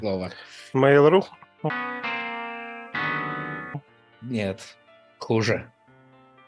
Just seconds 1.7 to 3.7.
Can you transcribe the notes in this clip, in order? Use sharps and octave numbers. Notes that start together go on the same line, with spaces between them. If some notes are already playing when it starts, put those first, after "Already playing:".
Already playing: B3 C#4
A#3 C4
D#2 D3 F#3 B3 C#4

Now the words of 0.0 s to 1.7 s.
слово. Mail.ru?